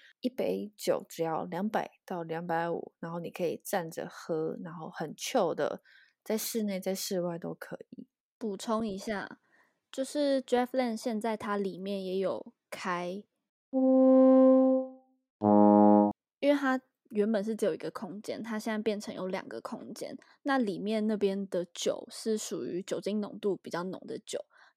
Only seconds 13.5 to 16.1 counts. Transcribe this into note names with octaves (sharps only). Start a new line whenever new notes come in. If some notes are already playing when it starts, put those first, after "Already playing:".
C4
G#2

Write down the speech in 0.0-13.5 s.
一杯酒只要两百到两百五，然后你可以站着喝，然后很 chill 的，在室内在室外都可以。补充一下，就是 Draft Land 现在它里面也有开，